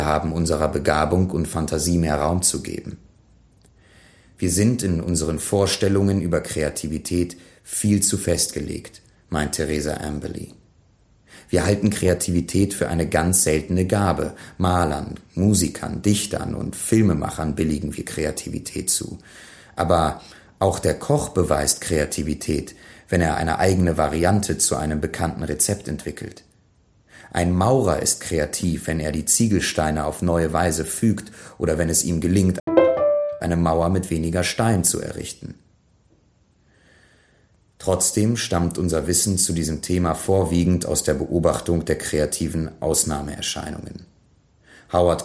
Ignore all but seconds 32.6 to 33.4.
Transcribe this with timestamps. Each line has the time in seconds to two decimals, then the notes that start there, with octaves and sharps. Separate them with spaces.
32.67 E4
32.77 C5
32.87 E5
32.97 D5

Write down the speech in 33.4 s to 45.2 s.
eine Mauer mit weniger Stein zu errichten. Trotzdem stammt unser Wissen zu diesem Thema vorwiegend aus der Beobachtung der kreativen Ausnahmeerscheinungen. Howard